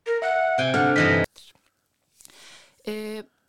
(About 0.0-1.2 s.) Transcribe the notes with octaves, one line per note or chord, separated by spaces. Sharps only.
A#4
E5 F#5
C3 G5 G#5
D3 F#5 F6
G2 E3 D#4 D#5 B6